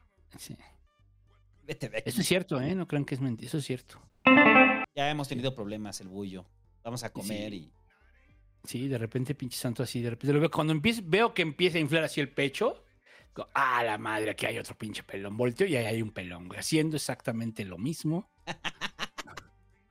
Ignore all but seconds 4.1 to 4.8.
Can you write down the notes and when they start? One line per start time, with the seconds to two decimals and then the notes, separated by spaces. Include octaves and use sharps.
4.27 C4
4.37 D4
4.46 A3
4.55 C4